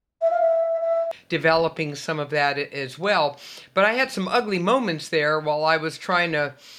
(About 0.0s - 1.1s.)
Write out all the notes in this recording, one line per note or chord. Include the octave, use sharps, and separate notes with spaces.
E5
F5
E5
E5